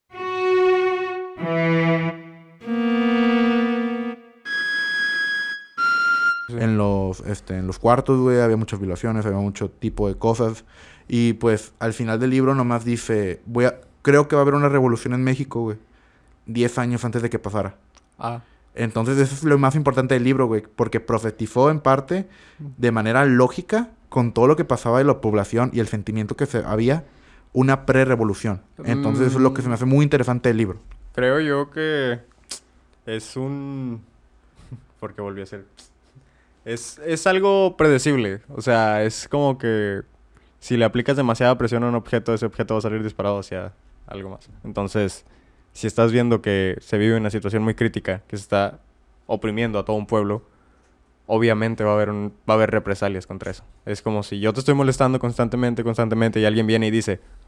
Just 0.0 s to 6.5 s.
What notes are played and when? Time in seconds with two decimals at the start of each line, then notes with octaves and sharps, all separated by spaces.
0.16 F#4
1.40 E3
2.66 A#3 B3
4.48 G#6
5.80 F6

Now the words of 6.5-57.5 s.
sí. en los este en los cuartos, güey, había muchas violaciones, había mucho tipo de cosas y pues al final del libro nomás dice, voy a creo que va a haber una revolución en México, güey. 10 años antes de que pasara. Ah, Entonces eso es lo más importante del libro, güey, porque profetizó en parte de manera lógica con todo lo que pasaba de la población y el sentimiento que se había una pre-revolución. Entonces eso es lo que se me hace muy interesante del libro. creo yo que es un... Porque volví a ser... Es, es algo predecible. O sea, es como que si le aplicas demasiada presión a un objeto, ese objeto va a salir disparado hacia algo más. Entonces, si estás viendo que se vive una situación muy crítica, que se está oprimiendo a todo un pueblo, obviamente va a haber un, va a haber represalias contra eso. Es como si yo te estoy molestando constantemente, constantemente, y alguien viene y dice,